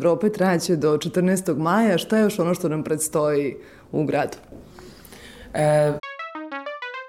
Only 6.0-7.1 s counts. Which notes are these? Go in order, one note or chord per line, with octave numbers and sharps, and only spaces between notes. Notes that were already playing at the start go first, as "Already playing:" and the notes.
C#5
E5
D#4
C#4
D5
B4
C5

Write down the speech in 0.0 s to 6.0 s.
Evrope traće do 14. maja. Šta je još ono što nam predstoji u gradu? E,